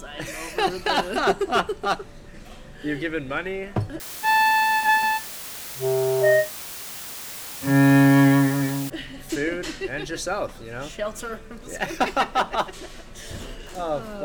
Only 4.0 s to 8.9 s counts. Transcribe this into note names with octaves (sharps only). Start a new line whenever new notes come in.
A5
A5
C3
D#5
C#3